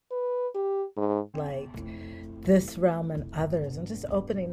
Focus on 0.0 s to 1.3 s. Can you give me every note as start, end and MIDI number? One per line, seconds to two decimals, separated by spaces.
0.11 0.47 71
0.55 0.84 67
0.96 1.19 44